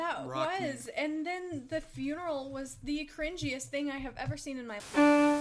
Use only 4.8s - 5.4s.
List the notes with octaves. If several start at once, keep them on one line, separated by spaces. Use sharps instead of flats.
D4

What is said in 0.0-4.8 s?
That rocked me. was, and then the funeral was the cringiest thing I have ever seen in my